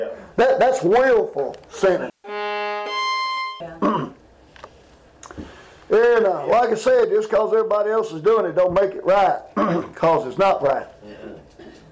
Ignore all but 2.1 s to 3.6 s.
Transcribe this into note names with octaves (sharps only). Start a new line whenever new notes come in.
G#3
C6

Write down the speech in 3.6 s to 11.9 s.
Yeah. And uh, like I said, just because everybody else is doing it, don't make it right, because it's not right.